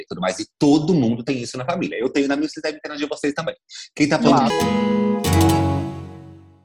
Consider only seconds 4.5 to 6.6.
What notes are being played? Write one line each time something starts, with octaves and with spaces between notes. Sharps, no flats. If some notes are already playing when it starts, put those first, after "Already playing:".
Already playing: G#4 B4
A#2 G#3
F#2 C#3 F#3 F#4 A#4
E4 G#4
D#4 F#4
C#4 E4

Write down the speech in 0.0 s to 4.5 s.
e tudo mais, e todo mundo tem isso na família. Eu tenho na minha, vocês devem ter na de vocês também. Quem tá falando claro.